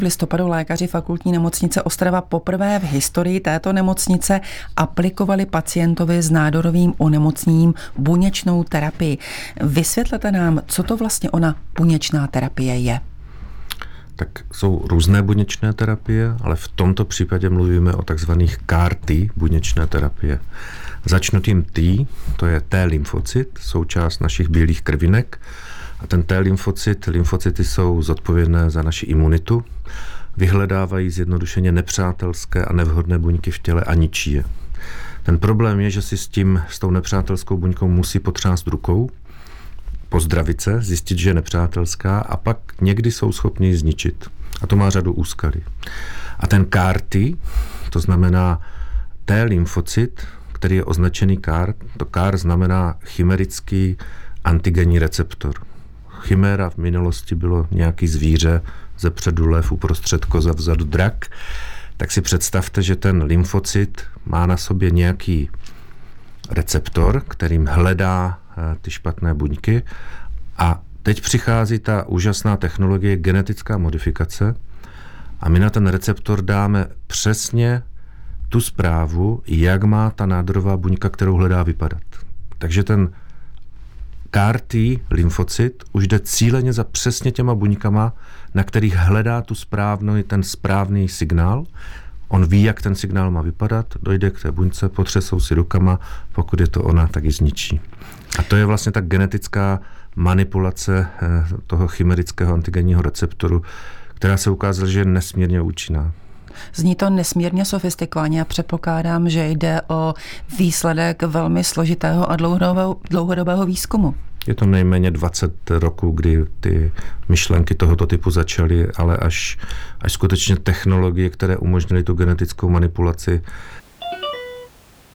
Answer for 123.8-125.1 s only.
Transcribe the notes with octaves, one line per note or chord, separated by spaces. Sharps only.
F5
F#4
D5
B4